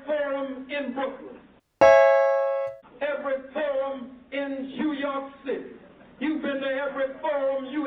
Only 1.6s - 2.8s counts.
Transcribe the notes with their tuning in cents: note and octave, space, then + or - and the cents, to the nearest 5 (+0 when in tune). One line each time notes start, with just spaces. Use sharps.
C#5 -25 E5 +0 G#5 +0